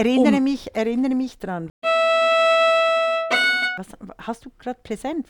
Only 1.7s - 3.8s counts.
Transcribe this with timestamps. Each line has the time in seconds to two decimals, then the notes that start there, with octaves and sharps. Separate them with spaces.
1.84 E5
3.30 F#5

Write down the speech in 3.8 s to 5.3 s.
Was, hast du gerade präsent,